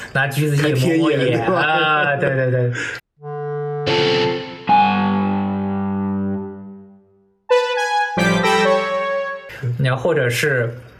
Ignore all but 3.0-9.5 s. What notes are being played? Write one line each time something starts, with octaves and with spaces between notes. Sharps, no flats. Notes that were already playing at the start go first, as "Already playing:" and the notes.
D3
B1 C#3 F3 C4 A4
G2 G#5
B4 A5
G#5
A1 F3 G3 D6 G6 B6
G3 A4 G5 B5 E6 A#6
C#5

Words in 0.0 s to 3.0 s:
拿橘子叶开天抹抹眼啊对，对对